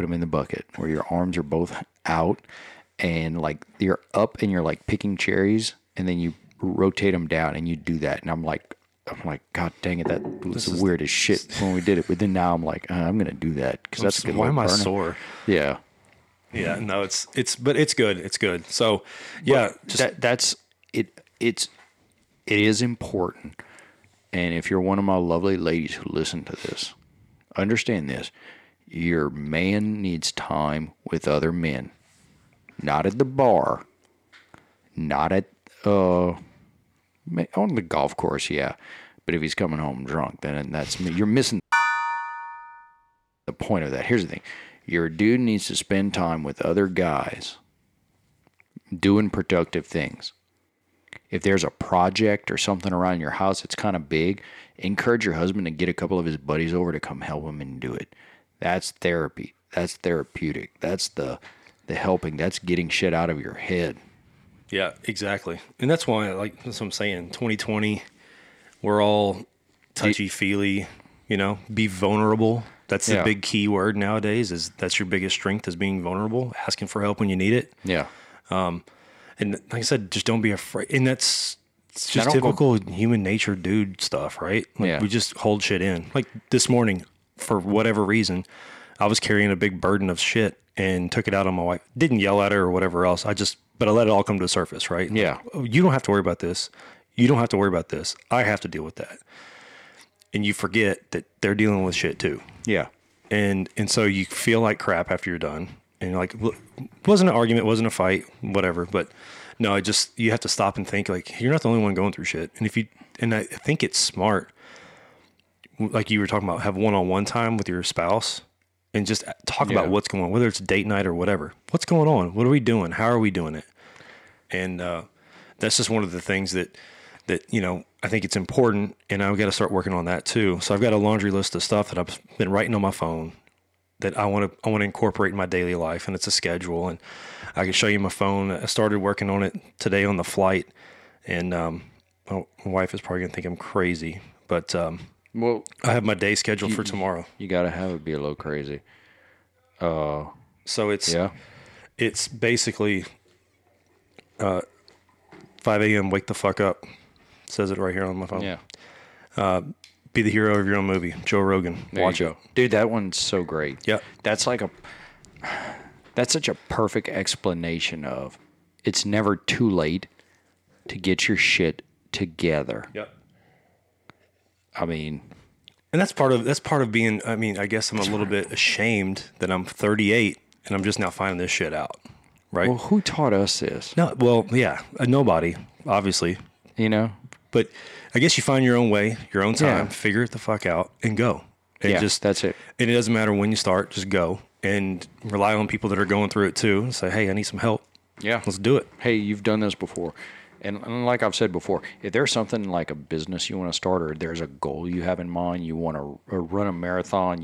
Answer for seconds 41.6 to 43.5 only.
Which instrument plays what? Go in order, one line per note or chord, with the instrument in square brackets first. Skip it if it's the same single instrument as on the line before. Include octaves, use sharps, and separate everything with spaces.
[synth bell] A#5 C#6 D#6 F#6 A6 D7